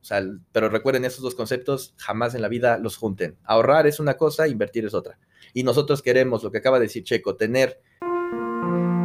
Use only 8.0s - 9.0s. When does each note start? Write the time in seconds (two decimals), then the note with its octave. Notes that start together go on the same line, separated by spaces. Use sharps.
8.02 F4
8.32 A#3
8.62 F3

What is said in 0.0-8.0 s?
O sea, pero recuerden, esos dos conceptos jamás en la vida los junten. Ahorrar es una cosa, invertir es otra. Y nosotros queremos, lo que acaba de decir Checo, tener